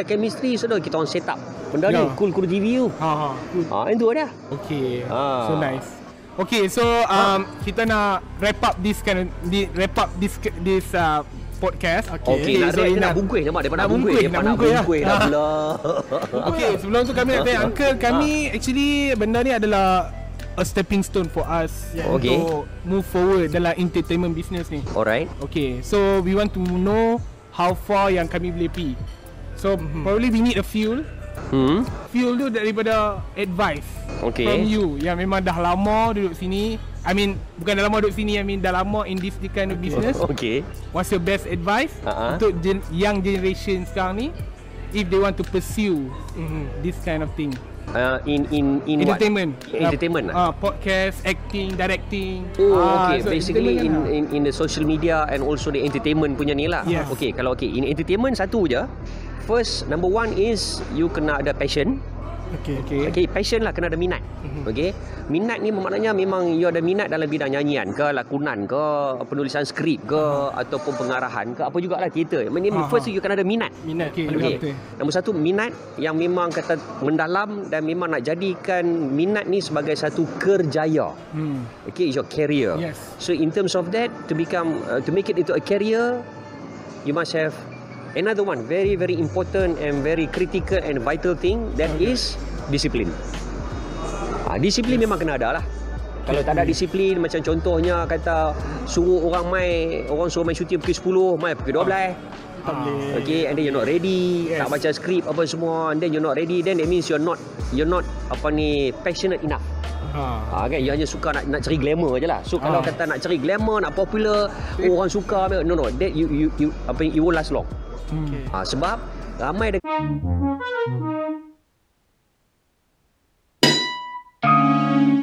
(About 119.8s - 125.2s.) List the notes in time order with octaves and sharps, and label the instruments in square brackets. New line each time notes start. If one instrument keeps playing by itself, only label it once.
[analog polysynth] D#4
D2
F2
C#4
B4
A#4
B2
D#4
[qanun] B5
[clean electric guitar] D2 D3 [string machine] C#4 [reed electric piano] F5 D#6